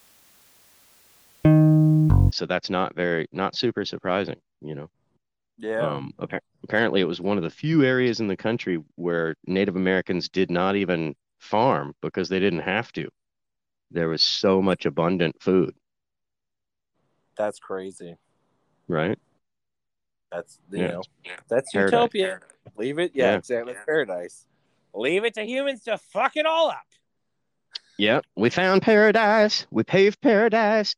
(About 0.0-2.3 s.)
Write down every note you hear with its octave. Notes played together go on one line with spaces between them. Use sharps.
D#3
F#1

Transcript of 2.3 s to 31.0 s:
So that's not very not super surprising, you know. Yeah. Um, apparently, it was one of the few areas in the country where Native Americans did not even farm because they didn't have to. There was so much abundant food, That's crazy. right? That's you Yeah. know that's Paradise. utopia. Leave it. Yeah, Yeah. exactly. Paradise. Leave it to humans to fuck it all up. Yeah, we found paradise. We paved paradise